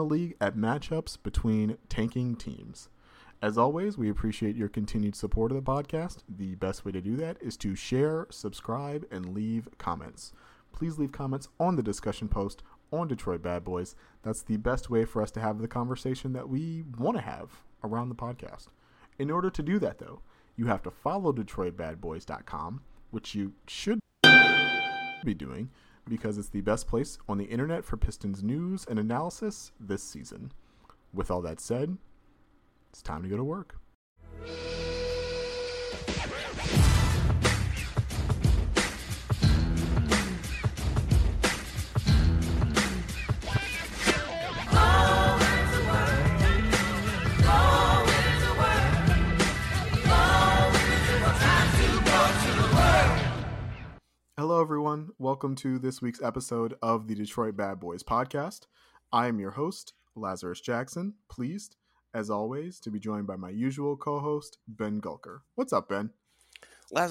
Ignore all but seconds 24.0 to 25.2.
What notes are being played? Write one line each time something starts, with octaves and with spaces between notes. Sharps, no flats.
G5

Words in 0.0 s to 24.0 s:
league at matchups between tanking teams. As always, we appreciate your continued support of the podcast. The best way to do that is to share, subscribe, and leave comments. Please leave comments on the discussion post on Detroit Bad Boys. That's the best way for us to have the conversation that we want to have around the podcast. In order to do that, though, you have to follow DetroitBadBoys.com, which you should